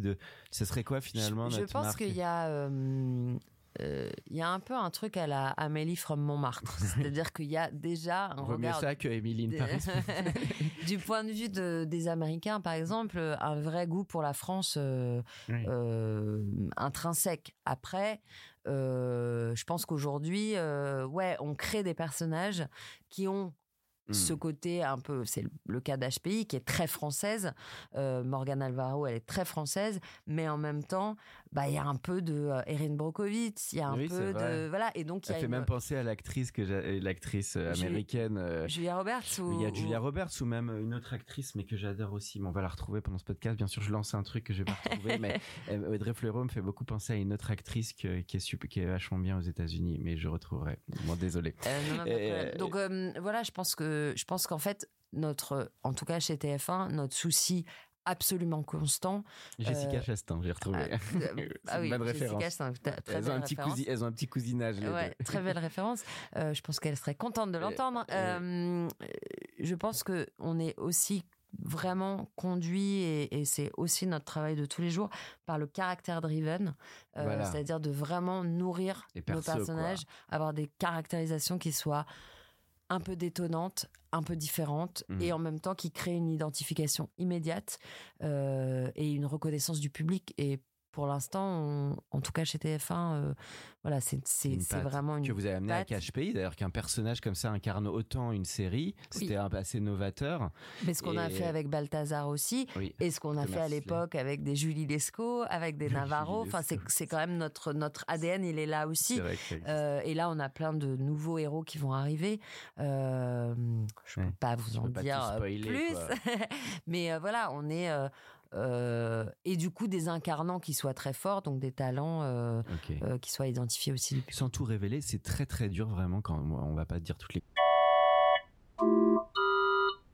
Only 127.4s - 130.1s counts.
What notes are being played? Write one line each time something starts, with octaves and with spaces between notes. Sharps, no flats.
D5 E5 F#5 B5 C#6
A3 E4 F4 G4
G4 B5 D#6 F6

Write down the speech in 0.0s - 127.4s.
De, ce serait quoi finalement Je, je notre pense marque qu'il y a. euh, il y a un peu un truc à la Amélie from Montmartre. C'est-à-dire qu'il y a déjà un vaut mieux regard ça que Emily in Paris. du point de vue de- des Américains, par exemple, un vrai goût pour la France euh, Oui. euh, intrinsèque. Après, euh, je pense qu'aujourd'hui, euh, ouais, on crée des personnages qui ont Hmm. ce côté un peu, c'est le- cas d'HPI qui est très française. Euh, Morgane Alvaro, elle est très française, mais en même temps, bah il y a un peu de euh, Erin Brockovich, il y a un Oui, peu de voilà, et donc Ça fait une- même penser à l'actrice que j'ai- l'actrice euh, américaine. euh, Julia Roberts ou Il y a Julia Roberts ou même une autre actrice, mais que j'adore aussi. Mais on va la retrouver pendant ce podcast. Bien sûr, je lance un truc que je vais pas retrouver, mais euh, Audrey Fleurot me fait beaucoup penser à une autre actrice que- qui est super, qui est vachement bien aux États-Unis, mais je retrouverai. Bon, désolé. Euh, non, non, Et-. Donc euh, voilà, je pense que je pense qu'en fait notre, en tout cas chez TF1, notre souci absolument constant. Jessica Euh, Chastain, j'ai retrouvé. C'est ah oui, Jessica. Chastain, très- Elles ont, belle un petit cousi- elles ont un petit cousinage. les Ouais, deux. très belle référence. Euh, je pense qu'elle serait contente de l'entendre. Euh, Euh, je pense que on est aussi vraiment conduit et, et c'est aussi notre travail de tous les jours par le caractère driven, Euh, Voilà. c'est-à-dire de vraiment nourrir nos personnages, avoir des caractérisations qui soient un peu détonnantes, un peu différentes Mhm. et en même temps qui créent une identification immédiate euh, et une reconnaissance du public et pour l'instant, en tout cas chez TF1, euh, voilà, c'est vraiment une que vous avez amené patte. à Cache Pays, d'ailleurs qu'un personnage comme ça incarne autant une série, c'était peu assez novateur. Mais ce qu'on a fait avec Balthazar aussi, Oui. et ce qu'on a fait à l'époque avec des Julie Lescaut, avec des Navarro, enfin c'est quand même notre notre ADN, il est là aussi. Existe. Euh, et là, on a plein de nouveaux héros qui vont arriver. Euh, je peux Ouais. pas vous Je en peux dire euh, spoiler, plus, mais voilà, on est euh, et du coup des incarnants qui soient très forts, donc des talents euh, euh, qui soient identifiés aussi. Sans tout révéler, c'est très très dur vraiment quand on va pas dire toutes les